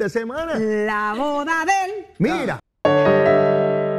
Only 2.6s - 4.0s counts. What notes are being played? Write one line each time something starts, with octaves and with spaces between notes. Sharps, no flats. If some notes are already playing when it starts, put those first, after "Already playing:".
D3 C#5
G3 D#5
D3 E5